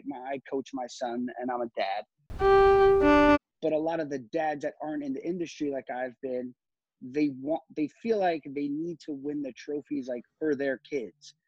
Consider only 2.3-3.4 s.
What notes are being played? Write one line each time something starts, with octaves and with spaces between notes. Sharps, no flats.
G4
D4